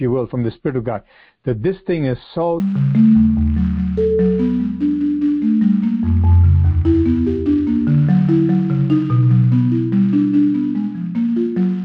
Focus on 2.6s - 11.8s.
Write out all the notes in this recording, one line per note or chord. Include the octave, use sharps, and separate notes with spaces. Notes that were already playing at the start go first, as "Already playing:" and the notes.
Already playing: G3
C#3
A3
D#2
D#2
F#3
F#3
A4
F#3
B3
G#3
D4
D4
D4
A3
G3
A#3
F2
F2
C#3
D#2
E4
B3
G4
D4
A#3
D3
F#3
E4
F#3
C#3
D#4
B2
F#3
B3
E4
G3
D4
D4
B3
G#3
F3
A#3
F4
F#3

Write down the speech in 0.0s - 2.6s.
you will, from the Spirit of God, that this thing is so